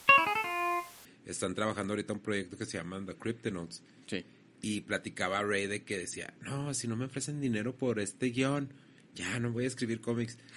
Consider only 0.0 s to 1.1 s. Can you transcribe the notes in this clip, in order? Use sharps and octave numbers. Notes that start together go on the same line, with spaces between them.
C#5
E4
G#4
A4
F4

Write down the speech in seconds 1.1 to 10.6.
están trabajando ahorita un proyecto que se llama The Cryptonauts. Sí. Y platicaba Ray de que decía, no, si no me ofrecen dinero por este guion, ya no voy a escribir cómics.